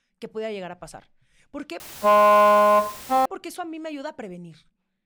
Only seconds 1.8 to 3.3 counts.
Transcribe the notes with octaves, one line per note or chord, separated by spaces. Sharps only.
G#3
C4